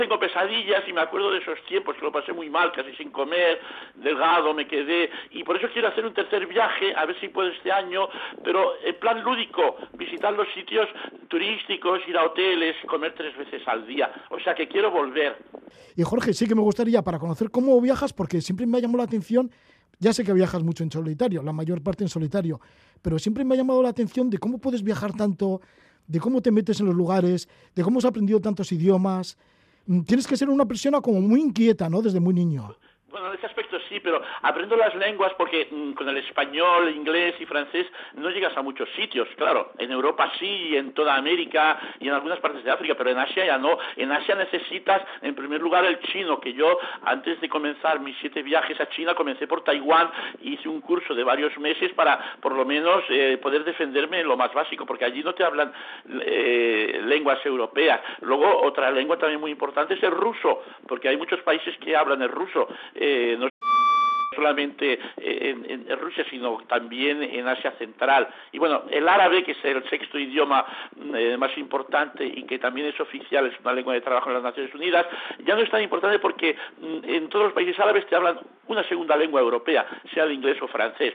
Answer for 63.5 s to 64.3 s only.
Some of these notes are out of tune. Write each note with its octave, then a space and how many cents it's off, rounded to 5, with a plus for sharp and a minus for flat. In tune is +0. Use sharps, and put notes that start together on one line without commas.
D6 -15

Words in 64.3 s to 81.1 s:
solamente en, Rusia, sino también en Asia Central. Y bueno, el árabe, que es el sexto idioma eh, más importante y que también es oficial, es una lengua de trabajo en las Naciones Unidas, ya no es tan importante porque mm, en todos los países árabes te hablan una segunda lengua europea, sea el inglés o francés.